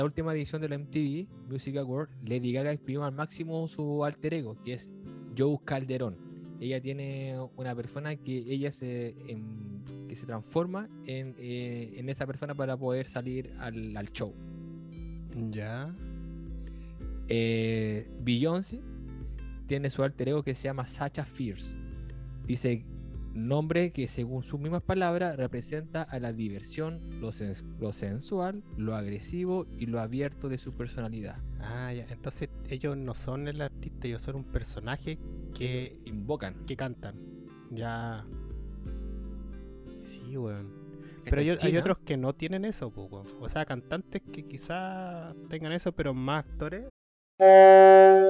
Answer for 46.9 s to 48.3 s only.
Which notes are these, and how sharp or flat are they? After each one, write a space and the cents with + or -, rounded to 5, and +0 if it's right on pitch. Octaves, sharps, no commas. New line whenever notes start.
G3 -40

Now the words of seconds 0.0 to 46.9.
la última edición de la MTV Music Award, Lady Gaga exprimió al máximo su alter ego, que es Joe Calderón. Ella tiene una persona que ella se, em, que se transforma en, eh, en esa persona para poder salir al, al show. Ya. Eh, Beyoncé tiene su alter ego que se llama Sacha Fierce. Dice nombre que según sus mismas palabras representa a la diversión, lo, sens- lo sensual, lo agresivo y lo abierto de su personalidad. Ah, ya. Entonces ellos no son el artista, ellos son un personaje que, invocan. que cantan. Ya. Sí, weón. Pero hay, hay otros que no tienen eso, poco. O sea, cantantes que quizás tengan eso, pero más actores